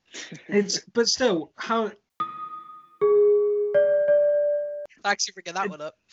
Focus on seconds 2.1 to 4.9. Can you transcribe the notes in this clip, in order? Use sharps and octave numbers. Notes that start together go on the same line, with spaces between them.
D#6
G#4
D5
D5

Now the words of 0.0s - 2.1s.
it's but still how.